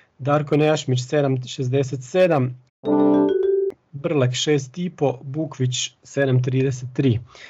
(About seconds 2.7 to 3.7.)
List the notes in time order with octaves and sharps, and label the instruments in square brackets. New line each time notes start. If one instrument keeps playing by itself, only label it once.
[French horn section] C3 G3 D4 [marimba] A4
[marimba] A4
G4
F#4
G4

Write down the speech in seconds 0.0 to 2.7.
Darko Nejašmić 7,67,